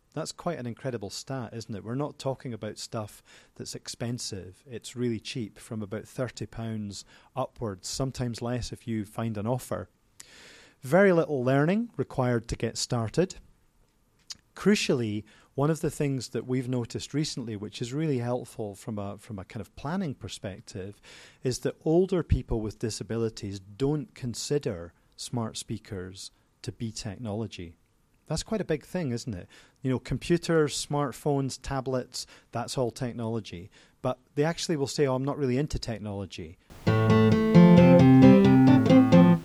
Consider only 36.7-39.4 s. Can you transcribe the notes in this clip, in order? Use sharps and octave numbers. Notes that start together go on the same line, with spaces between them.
A2 A3
A3
A3
F3
C3 C4
C3
G3 C4
C3
A2 D4
A3
A2 C4
F3 C4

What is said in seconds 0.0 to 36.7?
That's quite an incredible stat, isn't it? We're not talking about stuff that's expensive. It's really cheap, from about £30 upwards, sometimes less if you find an offer. Very little learning required to get started. Crucially, one of the things that we've noticed recently, which is really helpful from a from a kind of planning perspective, is that older people with disabilities don't consider smart speakers to be technology. That's quite a big thing, isn't it? You know, computers, smartphones, tablets, that's all technology. But they actually will say, Oh, I'm not really into technology.